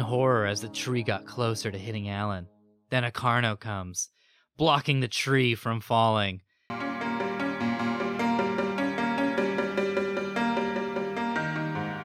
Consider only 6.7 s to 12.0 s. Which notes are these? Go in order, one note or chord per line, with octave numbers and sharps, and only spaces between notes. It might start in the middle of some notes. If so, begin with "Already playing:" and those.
Already playing: A#2 G3
C#4
A#3
G3
C#4
A#2
A#2
G3
A#3
G3
G3
C#4
A#3
C#4
G3
G3
G3
G3
G3
A#3
G3
G3
G3
A#3
D#3
D#3
G#2